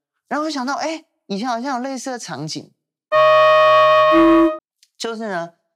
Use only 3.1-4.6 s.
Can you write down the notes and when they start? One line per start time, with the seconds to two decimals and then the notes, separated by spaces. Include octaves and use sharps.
3.13 D#5 C#6
4.13 E4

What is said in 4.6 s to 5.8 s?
就是呢，